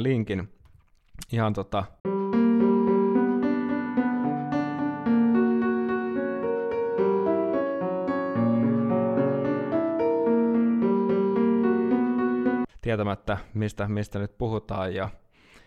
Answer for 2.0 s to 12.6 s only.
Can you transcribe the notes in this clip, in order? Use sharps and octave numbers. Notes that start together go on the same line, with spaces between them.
G3
A#3
G3
G3
B3
D4
D4
B3
D3
D4
D4
A#3
F#4
F#4
F#4
C#4
A#4
A#4
G3
E4
C#4
F#3
C#4
A#2
C#3
F#3
C#3
D4
E4
A#4
A#3
A#3
G3
G3
A#3
F#4
B3
F#4
B3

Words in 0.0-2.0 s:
linkin ihan tota,